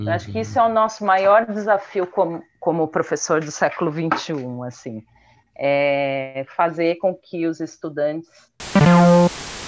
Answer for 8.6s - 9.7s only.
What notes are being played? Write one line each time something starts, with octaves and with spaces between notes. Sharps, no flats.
G3
D3
F3